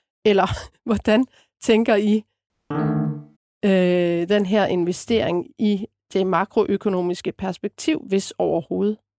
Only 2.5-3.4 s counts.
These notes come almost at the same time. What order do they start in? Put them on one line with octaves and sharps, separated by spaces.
D3 D#3 A3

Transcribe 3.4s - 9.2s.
øh, den her investering i det makroøkonomiske perspektiv, hvis overhovedet?